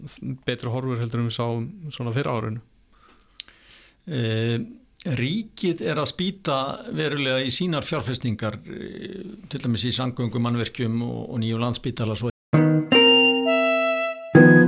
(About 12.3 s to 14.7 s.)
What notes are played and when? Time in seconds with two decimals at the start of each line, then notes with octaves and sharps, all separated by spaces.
12.54 D#3 B3
12.92 C4 A#4 F7
13.46 E5
14.35 D#3 F3 B3 G#6